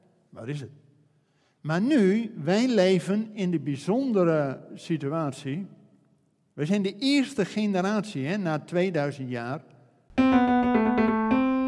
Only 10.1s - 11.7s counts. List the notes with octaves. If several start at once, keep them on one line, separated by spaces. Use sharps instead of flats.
C4
B3
B3
B3
A3
B3
A3
A3
C4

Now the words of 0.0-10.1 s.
waar is het? Maar nu, wij leven in de bijzondere situatie. We zijn de eerste generatie, hè, na 2000 jaar,